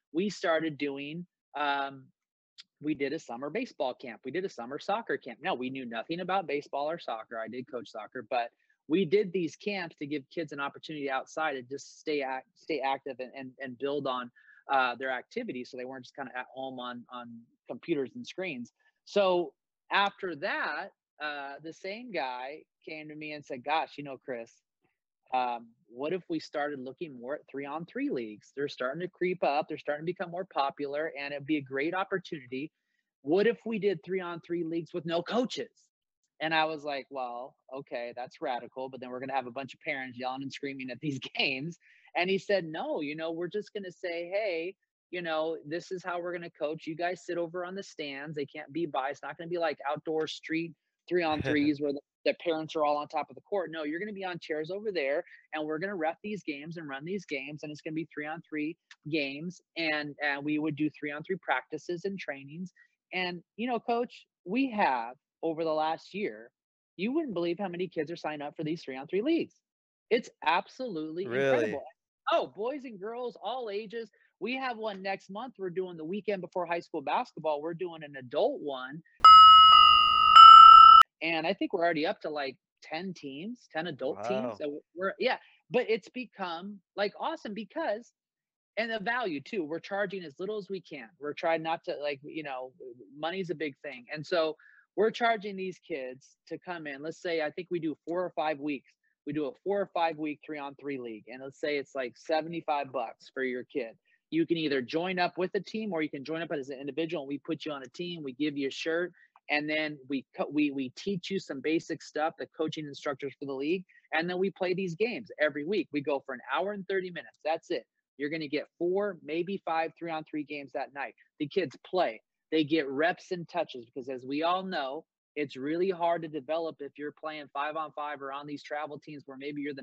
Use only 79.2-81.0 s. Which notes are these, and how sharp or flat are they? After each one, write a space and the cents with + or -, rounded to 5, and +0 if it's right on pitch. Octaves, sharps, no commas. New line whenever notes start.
E6 -35
D#6 -5
E6 +10